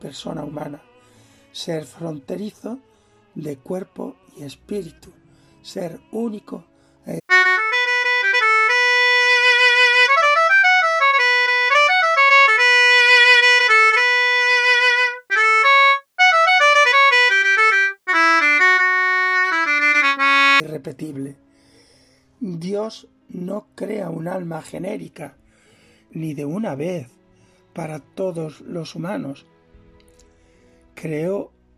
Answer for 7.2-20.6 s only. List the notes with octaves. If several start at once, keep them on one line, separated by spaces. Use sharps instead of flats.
F#4
F#4
A4
B4
B4
B4
G4
B4
A4
B4
C#5
E5
D5
E5
G5
F#5
E5
C#5
C#5
B4
B4
C#5
D5
F#5
E5
C#5
C#5
A4
B4
B4
B4
A4
A4
B4
G4
A4
C#5
F#5
E5
F#5
D5
D5
B4
C#5
B4
G4
G4
A4
G4
F#4
E4
D4
F#4
F#4
E4
D4
D4
D4
C#4
C#4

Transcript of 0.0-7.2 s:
persona humana, ser fronterizo de cuerpo y espíritu ser único e